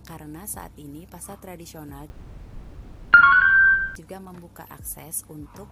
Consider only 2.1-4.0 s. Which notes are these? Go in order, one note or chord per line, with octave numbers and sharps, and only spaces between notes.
F6
C#6
F#6
G6